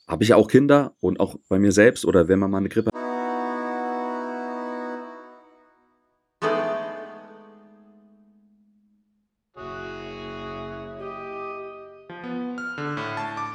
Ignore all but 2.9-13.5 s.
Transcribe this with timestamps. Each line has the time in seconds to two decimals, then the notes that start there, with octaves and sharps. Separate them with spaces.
2.94 B3 D#4 E4 F#4
6.42 G#3 A3 B3 D#4 G#4 D5
9.57 F#1 E4 F#4 G#4 C#5
10.99 G4 D#5
12.09 F3
12.24 B3
12.58 F6
12.78 D3
12.97 A2
13.17 A5
13.37 D6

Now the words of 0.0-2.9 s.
habe ich auch Kinder und auch bei mir selbst oder wenn man mal eine Grippe